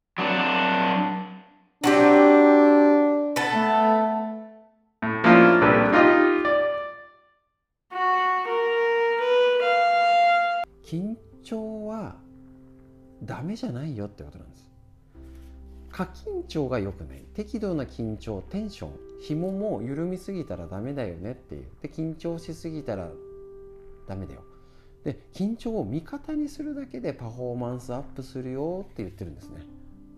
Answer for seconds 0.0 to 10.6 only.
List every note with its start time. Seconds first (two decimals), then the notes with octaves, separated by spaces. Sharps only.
0.18 F#3 D4
1.84 F#3 C4 D4 G4
3.36 B3 A4
3.54 A3
5.02 A2
5.24 F3 A#3 C#4 D4 E4 F4
5.61 C2 A#3 D4 G4 A4 B4
5.92 D#4 F4 G4 D#5
6.45 D5
7.93 F#4
8.48 A#4
9.20 B4
9.62 F5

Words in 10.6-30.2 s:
緊張はダメじゃないよってことなんです。過緊張が良くない。適度な緊張テンション。紐も緩みすぎたらダメだよねっていう。で緊張しすぎたらダメだよ。で緊張を味方にするだけでパフォーマンスアップするよって言ってるんですね。